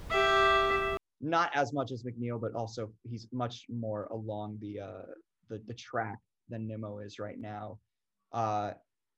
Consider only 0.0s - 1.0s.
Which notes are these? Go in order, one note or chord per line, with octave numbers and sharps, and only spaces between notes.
G4 E5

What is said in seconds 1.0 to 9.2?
not as much as McNeil, but also he's much more along the, uh, the, the track than Nimmo is right now. Uh,